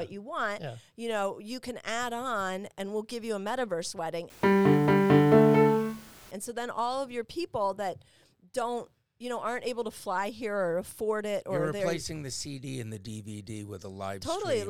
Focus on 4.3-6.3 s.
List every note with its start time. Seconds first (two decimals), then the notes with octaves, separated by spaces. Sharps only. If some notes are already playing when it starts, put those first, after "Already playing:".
4.43 G3
4.65 D3
4.88 G3
5.10 D3
5.32 A3
5.54 A4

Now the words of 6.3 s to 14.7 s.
And so then all of your people that don't, you know, aren't able to fly here or afford it or You're they're replacing the CD and the DVD with a live stream. totally stream.